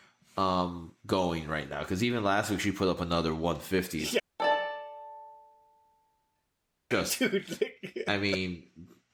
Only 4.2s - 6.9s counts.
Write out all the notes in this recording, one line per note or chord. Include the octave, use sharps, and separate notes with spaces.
A4 D5 A5